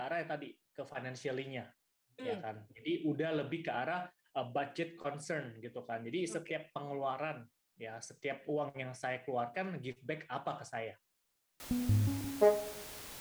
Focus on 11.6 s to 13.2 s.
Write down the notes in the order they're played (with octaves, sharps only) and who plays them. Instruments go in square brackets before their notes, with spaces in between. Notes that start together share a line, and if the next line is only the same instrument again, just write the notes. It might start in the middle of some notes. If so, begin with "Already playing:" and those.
[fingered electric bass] B3
G#2
C#4
C#4
[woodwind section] G#3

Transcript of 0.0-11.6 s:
arah ya tadi ke financially-nya mm. ya kan jadi udah lebih ke arah uh, budget concern gitu kan jadi okay. setiap pengeluaran ya setiap uang yang saya keluarkan give back apa ke saya.